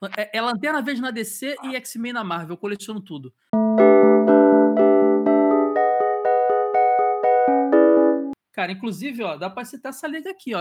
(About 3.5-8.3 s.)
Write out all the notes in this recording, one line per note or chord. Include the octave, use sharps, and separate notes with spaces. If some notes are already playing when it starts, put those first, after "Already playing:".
A3
D4 G4 B4 E5
A3
D4 G4 B4 E5
A3
D4 G4 B4 E5
A3
D4 G4 B4 E5
G#4
B4 D#5 F#5
G#4
B4 D#5 F#5
G#4
B4 D#5 F#5
G#4
B4 D#5 F#5
C#4
E4 G#4 B4 D5
C#4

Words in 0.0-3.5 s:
é, é Lanterna Verde na DC e X-Men na Marvel, eu coleciono tudo.